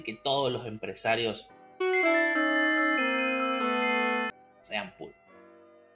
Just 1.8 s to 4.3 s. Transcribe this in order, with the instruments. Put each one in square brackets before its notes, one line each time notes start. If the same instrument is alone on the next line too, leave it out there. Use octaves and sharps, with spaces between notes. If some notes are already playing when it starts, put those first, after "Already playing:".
Already playing: [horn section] F#4
[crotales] C7
[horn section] D4 E4
[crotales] A6
[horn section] C#4 D#4 [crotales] E6
[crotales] A6
E6
[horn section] A#3 C4 [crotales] D#7
[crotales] D#7
E6
[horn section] A3 B3 [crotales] E6
[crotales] C7
E6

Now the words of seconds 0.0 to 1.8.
que todos los empresarios